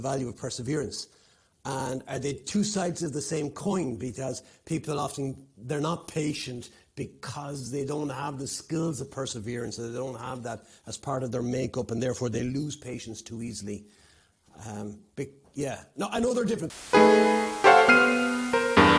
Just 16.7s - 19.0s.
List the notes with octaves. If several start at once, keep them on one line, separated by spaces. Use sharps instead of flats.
A3 D#4 G#4 B4
G4 A4 C5 C#5 F5 F#5
B3 F6 C7 D#7
A#4 C5
E2 G2 A#4